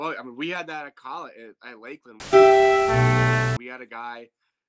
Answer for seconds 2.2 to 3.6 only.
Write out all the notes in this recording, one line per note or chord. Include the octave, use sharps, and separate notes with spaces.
G4 E5
B1 A3